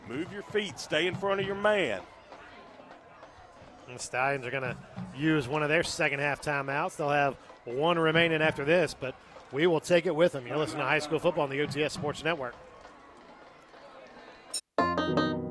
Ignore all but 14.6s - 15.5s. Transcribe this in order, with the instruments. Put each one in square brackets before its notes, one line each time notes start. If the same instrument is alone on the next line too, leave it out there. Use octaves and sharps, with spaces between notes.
[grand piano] F2 [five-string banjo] F4
[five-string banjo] D#4
[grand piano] D#3 F#3 B3
[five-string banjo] D#4